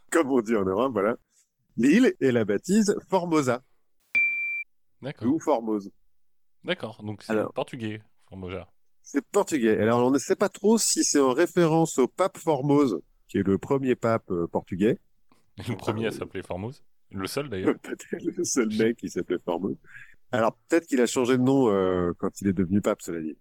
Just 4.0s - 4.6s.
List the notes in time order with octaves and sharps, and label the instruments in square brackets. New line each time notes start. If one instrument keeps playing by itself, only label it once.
[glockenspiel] D7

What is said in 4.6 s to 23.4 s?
D'accord. ou Formose. D'accord. Donc c'est portugais, Formosa. C'est portugais. Alors, on ne sait pas trop si c'est en référence au pape Formose, qui est le premier pape euh, portugais. Le premier à s'appeler Formose. Le seul d'ailleurs. Peut-être le seul mec qui s'appelait Formose. Alors, peut-être qu'il a changé de nom euh, quand il est devenu pape, cela dit.